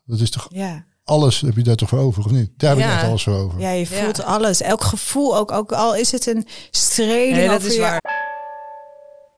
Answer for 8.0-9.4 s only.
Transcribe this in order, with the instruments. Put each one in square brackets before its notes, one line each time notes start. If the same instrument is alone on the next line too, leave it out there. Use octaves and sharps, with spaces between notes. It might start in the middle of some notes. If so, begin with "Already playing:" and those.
[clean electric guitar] C#5 D5 G5 A5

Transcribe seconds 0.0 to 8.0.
Dat is toch ja. Alles, heb je daar toch voor over of niet? Daar heb ik Ja. echt alles voor over. ja, je Ja. voelt alles. Elk gevoel, ook, ook al is het een streling Nee, over je waar.